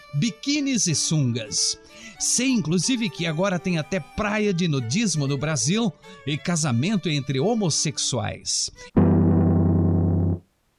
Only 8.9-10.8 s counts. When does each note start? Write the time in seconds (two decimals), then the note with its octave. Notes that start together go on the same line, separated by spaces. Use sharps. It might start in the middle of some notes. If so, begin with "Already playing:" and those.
8.97 F#2 E3 G3 B3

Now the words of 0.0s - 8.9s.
biquínis e sungas. Sei inclusive que agora tem até praia de nudismo no Brasil e casamento entre homossexuais.